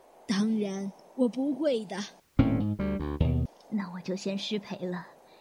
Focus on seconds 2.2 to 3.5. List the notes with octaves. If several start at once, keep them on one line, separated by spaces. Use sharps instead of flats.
D#1 A2 C4 C#4
G#2
D2 G3
D2
D#2 B2